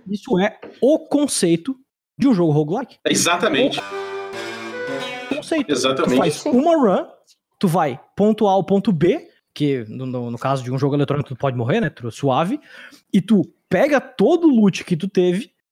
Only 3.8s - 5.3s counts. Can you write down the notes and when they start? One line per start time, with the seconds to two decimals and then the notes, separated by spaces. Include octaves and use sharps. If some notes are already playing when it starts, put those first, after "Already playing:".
Already playing: G2
3.92 G4
4.33 A2
4.73 B4
4.87 C3
5.00 B3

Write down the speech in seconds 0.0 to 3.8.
Isso é o conceito de um jogo roguelike. Exatamente.